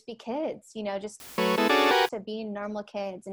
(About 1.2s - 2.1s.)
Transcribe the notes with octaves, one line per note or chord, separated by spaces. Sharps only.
F#3 A3 B4 C#5
G#3 B3 E4 A4
C#4 D4 F#4 G#4 A4 D5
F#4 G4 A#4 B4 F#5 G#5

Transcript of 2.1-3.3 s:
to be normal kids and